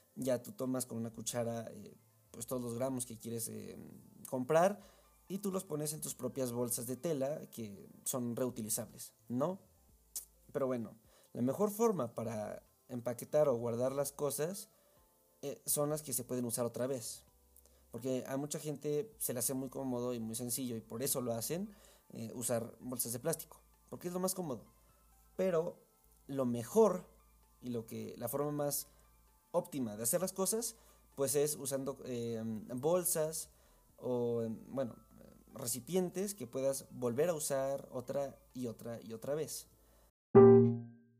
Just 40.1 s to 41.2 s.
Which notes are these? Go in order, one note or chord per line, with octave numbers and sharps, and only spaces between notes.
A#2 G4